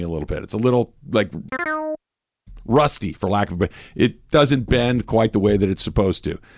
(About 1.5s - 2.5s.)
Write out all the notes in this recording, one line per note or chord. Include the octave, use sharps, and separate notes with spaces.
C4
F4
D#4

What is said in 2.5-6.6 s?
rusty, for lack of a better. It doesn't bend quite the way that it's supposed to.